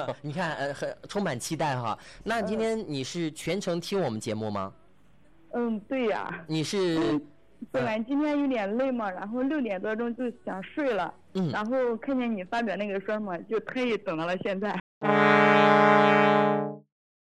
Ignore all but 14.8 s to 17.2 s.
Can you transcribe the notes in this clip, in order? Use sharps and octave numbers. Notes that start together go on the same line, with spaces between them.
D3 G#3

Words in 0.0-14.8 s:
你看，呃，很充满期待哈。那今天你是全程听我们节目吗？嗯，对呀、你是本来今天有点累嘛，然后六点多钟就想睡了，嗯然后看见你发表那个说嘛，就特意等到了现在。